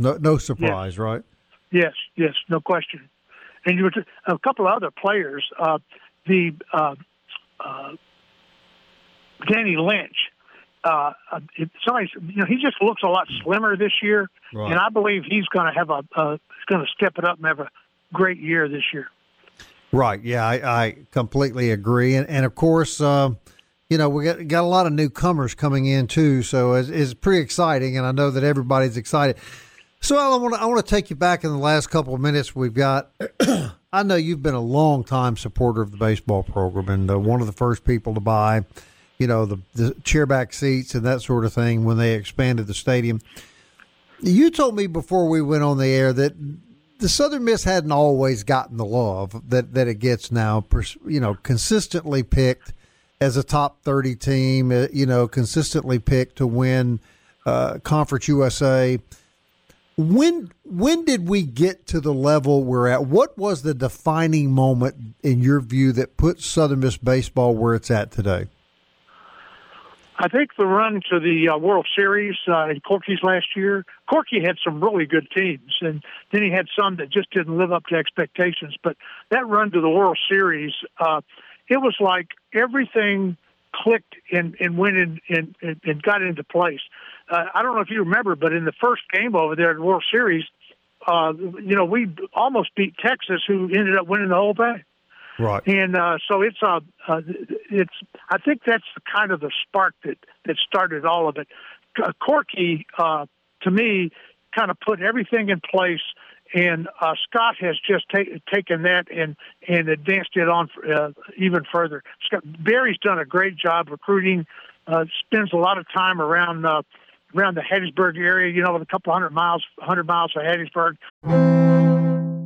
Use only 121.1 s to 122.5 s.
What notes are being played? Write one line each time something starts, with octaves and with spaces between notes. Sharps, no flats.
E3 C4